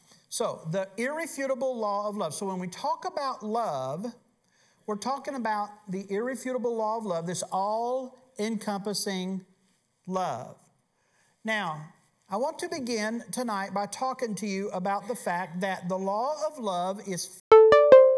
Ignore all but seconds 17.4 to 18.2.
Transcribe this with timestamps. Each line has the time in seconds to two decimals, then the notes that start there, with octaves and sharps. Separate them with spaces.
17.52 A4
17.72 D5
17.92 C5